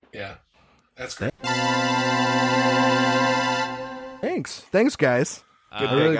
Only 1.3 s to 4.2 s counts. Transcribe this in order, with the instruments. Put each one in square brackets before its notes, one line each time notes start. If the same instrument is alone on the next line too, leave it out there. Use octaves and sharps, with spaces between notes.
[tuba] B2 [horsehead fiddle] C4 C5 [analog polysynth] F5 A5 B5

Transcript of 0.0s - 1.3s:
Yeah, that's great.